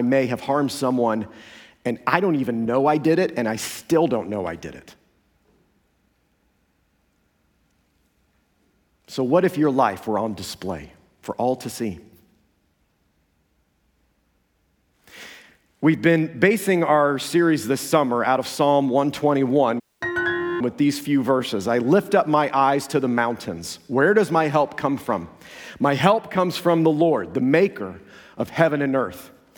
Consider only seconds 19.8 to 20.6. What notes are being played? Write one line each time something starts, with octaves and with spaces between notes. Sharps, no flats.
F4 A#6
F#6
G#6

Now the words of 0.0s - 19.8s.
may have harmed someone and I don't even know I did it and I still don't know I did it? So, what if your life were on display for all to see? We've been basing our series this summer out of Psalm 121